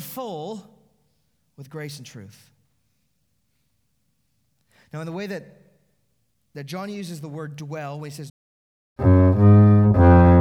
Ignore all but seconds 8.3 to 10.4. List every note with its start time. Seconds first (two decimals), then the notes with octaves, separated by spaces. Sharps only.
9.00 F#2
9.37 G#2
9.95 F2